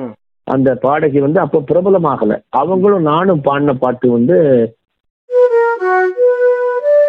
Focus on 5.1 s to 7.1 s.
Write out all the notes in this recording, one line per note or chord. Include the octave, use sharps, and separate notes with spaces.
B4
A#4
F#4
B4
D5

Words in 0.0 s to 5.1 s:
அந்த பாடகி வந்து அப்போ பிரபலமாகல. அவங்களும் நானும் பாடின பாட்டு வந்து